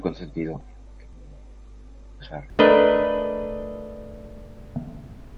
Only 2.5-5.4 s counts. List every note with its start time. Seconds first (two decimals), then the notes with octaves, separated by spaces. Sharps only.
2.59 A3 D4 A#4 B4 D#5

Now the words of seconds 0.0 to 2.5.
Consentido. O sea,